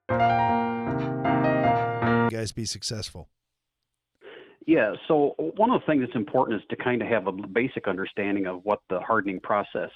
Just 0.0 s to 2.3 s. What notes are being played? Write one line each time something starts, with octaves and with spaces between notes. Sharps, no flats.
A#2 A#3 C5
F5
G5
A#5
A#2 A#3
C3 D#3 A#3
C3 D#3 A#3 F5
D#5
A#2 A#3 F5
A#2 A#3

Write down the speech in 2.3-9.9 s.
guys be successful? Yeah, so one of the things that's important is to kind of have a basic understanding of what the hardening process